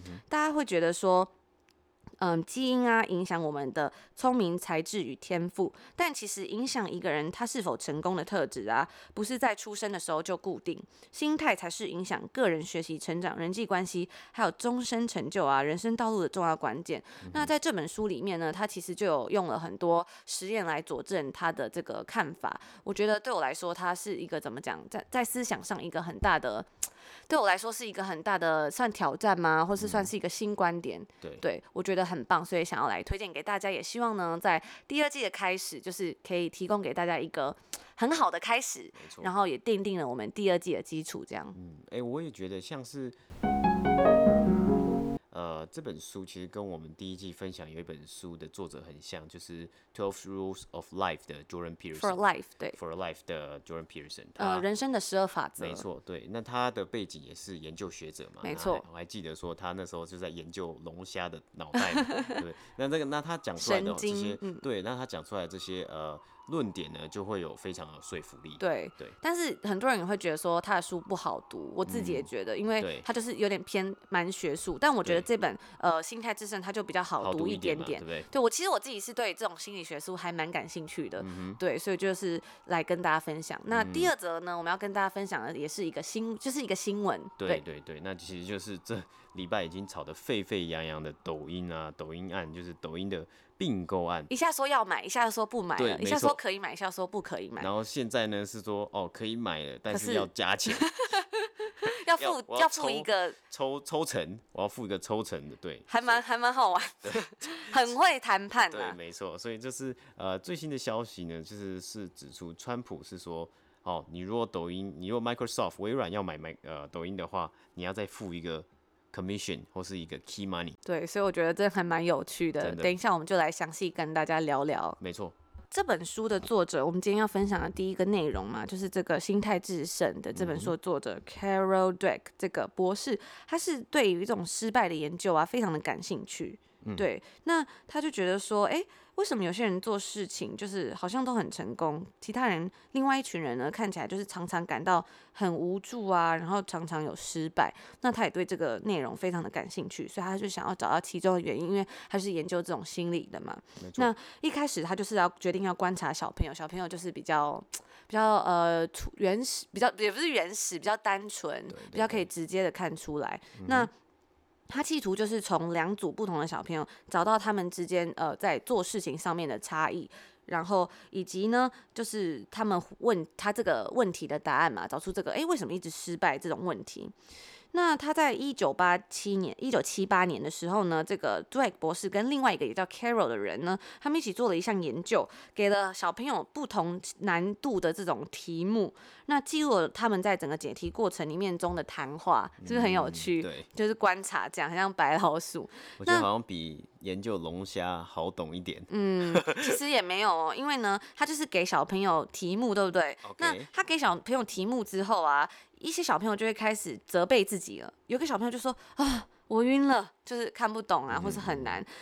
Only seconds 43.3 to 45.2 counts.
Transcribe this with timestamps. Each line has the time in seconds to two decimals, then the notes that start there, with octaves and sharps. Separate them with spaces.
43.43 C#2 F#5
43.64 F#3 G#5
43.85 C#3 F#5
43.98 C#5
44.05 A#3 D#5
44.26 C#2
44.46 F#3
44.67 C#3
44.88 A#3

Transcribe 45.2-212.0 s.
呃，这本书其实跟我们第一季分享有一本书的作者很像，就是《Twelve Rules of Life》的 Jordan Peterson。For Life，对。For Life 的 Jordan Peterson。呃，人生的十二法则。没错，对。那他的背景也是研究学者嘛？没错。我还记得说他那时候就在研究龙虾的脑袋嘛，对。那这个，那他讲出来的这些，嗯、对，那他讲出来这些呃。论点呢，就会有非常有说服力。对对，但是很多人也会觉得说他的书不好读，我自己也觉得，因为他就是有点偏蛮学术。但我觉得这本呃心态致胜，它就比较好读一点点。对，对我其实我自己是对这种心理学书还蛮感兴趣的。对，所以就是来跟大家分享。那第二则呢，我们要跟大家分享的也是一个新，就是一个新闻。对对对，那其实就是这礼拜已经炒得沸沸扬扬的抖音啊，抖音案就是抖音的。并购案，一下说要买，一下说不买了，一下说可以买，一下说不可以买。然后现在呢是说哦可以买了，但是要加钱，要付要，要付一个抽抽成，我要付一个抽成的，对，还蛮还蛮好玩的，很会谈判。对，没错，所以就是呃最新的消息呢，就是是指出川普是说 哦，你如果抖音，你如果 Microsoft 微软要买买呃抖音的话，你要再付一个。Commission 或是一个 key money，对，所以我觉得这还蛮有趣的。的等一下我们就来详细跟大家聊聊。没错，这本书的作者，我们今天要分享的第一个内容嘛，就是这个心态制胜的这本书的作者、嗯、Carol Dweck 这个博士，他是对于这种失败的研究啊，非常的感兴趣。嗯、对，那他就觉得说，哎。为什么有些人做事情就是好像都很成功，其他人另外一群人呢，看起来就是常常感到很无助啊，然后常常有失败。那他也对这个内容非常的感兴趣，所以他就想要找到其中的原因，因为他是研究这种心理的嘛。那一开始他就是要决定要观察小朋友，小朋友就是比较比较呃原始，比较也不是原始，比较单纯，比较可以直接的看出来。嗯、那他企图就是从两组不同的小朋友找到他们之间呃在做事情上面的差异，然后以及呢就是他们问他这个问题的答案嘛，找出这个诶，为什么一直失败这种问题。那他在一九八七年、一九七八年的时候呢，这个 Dweck 博士跟另外一个也叫 Carol 的人呢，他们一起做了一项研究，给了小朋友不同难度的这种题目，那记录了他们在整个解题过程里面中的谈话，是不是很有趣？嗯、对，就是观察这样，很像白老鼠。我觉得好像比研究龙虾好懂一点。嗯，其实也没有哦，因为呢，他就是给小朋友题目，对不对.那他给小朋友题目之后啊。一些小朋友就会开始责备自己了。有个小朋友就说：“啊，我晕了，就是看不懂啊，或是很难。”